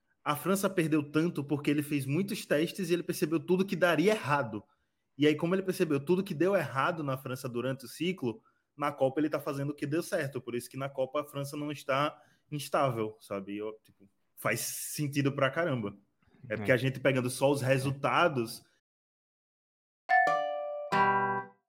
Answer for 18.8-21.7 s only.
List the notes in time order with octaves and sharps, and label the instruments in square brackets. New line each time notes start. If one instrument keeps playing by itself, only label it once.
[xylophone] F5 F#5 A6
[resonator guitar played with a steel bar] D5
B2 G3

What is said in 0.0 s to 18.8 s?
a França perdeu tanto porque ele fez muitos testes e ele percebeu tudo que daria errado. E aí, como ele percebeu tudo que deu errado na França durante o ciclo, na Copa ele tá fazendo o que deu certo, por isso que na Copa a França não está instável, sabe? Eu, tipo, faz sentido pra caramba. É porque a gente pegando só os resultados,